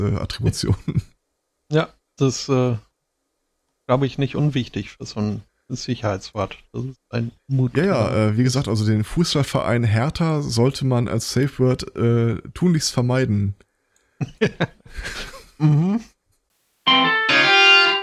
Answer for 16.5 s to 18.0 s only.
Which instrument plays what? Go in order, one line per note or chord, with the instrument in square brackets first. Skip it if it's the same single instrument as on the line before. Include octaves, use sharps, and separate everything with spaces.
[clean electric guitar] E3 C4 C6
A4
[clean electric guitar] C#3 D#4 C#5 [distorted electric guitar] F4
[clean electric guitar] G4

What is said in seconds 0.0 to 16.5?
äh, Attribution. Ja, das ist, äh, glaube ich, nicht unwichtig für so ein Sicherheitswort. Das ist ein Mut. Ja, ja, äh, wie gesagt, also den Fußballverein Hertha sollte man als Safe Word äh, tunlichst vermeiden. Mhm.